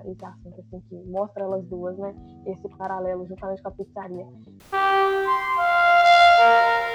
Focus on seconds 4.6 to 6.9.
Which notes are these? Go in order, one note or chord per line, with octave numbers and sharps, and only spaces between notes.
G4
C6
F5
F5
A#4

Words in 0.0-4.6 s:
esse assunto, assim, que mostra elas duas, né? Esse paralelo juntamente com a pizzaria.